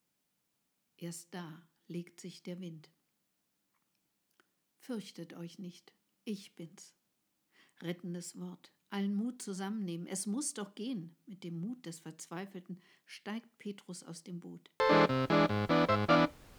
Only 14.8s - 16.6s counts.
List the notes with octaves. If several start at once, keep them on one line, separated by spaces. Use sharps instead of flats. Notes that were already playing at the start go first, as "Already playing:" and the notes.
Already playing: A4 C5
E3 G#3 D4
C3
E3 G#3 D4
G#2
E3 B3 D4
G#2 C5 E5
E3 B3 D4 D5 F5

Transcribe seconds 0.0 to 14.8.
Erst da legt sich der Wind. Fürchtet euch nicht, ich bin's. Rettendes Wort, allen Mut zusammennehmen, es muss doch gehen. Mit dem Mut des Verzweifelten steigt Petrus aus dem Boot.